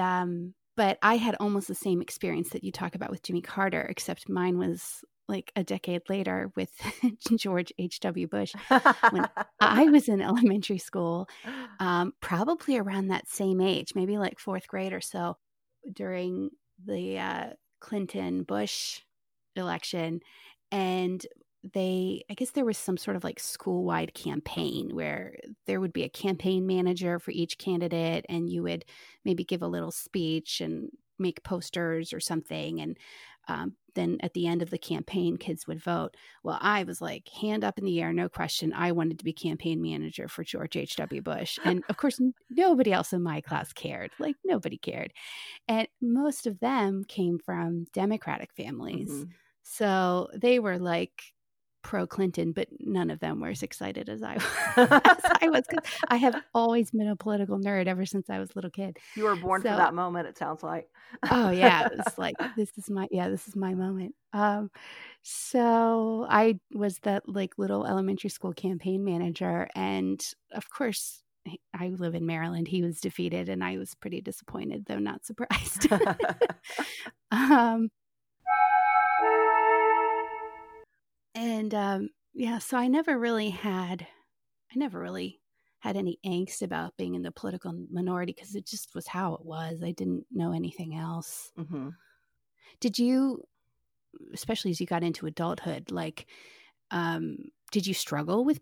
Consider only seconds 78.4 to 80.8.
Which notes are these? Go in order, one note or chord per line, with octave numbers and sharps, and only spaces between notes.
F#5 G#5 E6 G6
E4 A4 A5 A#5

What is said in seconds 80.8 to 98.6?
and um yeah, so I never really had I never really had any angst about being in the political minority because it just was how it was. I didn't know anything else Mhm. did you especially as you got into adulthood like um did you struggle with